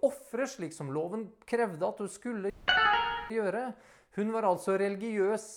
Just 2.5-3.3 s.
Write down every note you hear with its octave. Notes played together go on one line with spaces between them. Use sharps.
F#5
A4
G#4
A#4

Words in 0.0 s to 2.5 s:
ofre slik som loven krevde at hun skulle